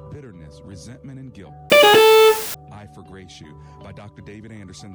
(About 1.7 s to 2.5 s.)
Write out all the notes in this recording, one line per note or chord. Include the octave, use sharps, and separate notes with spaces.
D5
G#4
A4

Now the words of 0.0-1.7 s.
bitterness, resentment, and guilt.